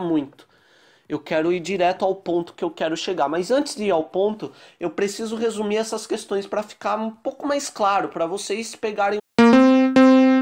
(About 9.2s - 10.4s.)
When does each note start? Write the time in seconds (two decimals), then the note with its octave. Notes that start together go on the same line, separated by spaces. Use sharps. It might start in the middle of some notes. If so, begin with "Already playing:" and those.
9.38 A#3
9.53 C4
9.96 C4